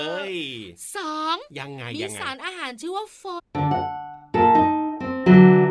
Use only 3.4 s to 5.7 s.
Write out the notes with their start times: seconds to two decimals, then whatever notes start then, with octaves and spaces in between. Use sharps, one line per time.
3.55 D3
3.71 F#5
4.34 A#2 A4
4.55 D#4
5.00 C4
5.26 D3 E3 F#3